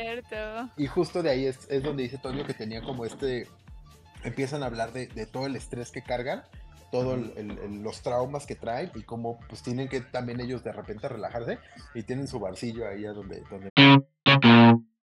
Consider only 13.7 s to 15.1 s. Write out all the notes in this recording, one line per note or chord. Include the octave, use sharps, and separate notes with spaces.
C#3
C#3
A#2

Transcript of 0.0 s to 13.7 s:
cierto. Y justo de ahí es, es donde dice Toño que tenía como este. Empiezan a hablar de, de todo el estrés que cargan, todos los traumas que traen y cómo pues tienen que también ellos de repente relajarse y tienen su barcillo ahí a donde, donde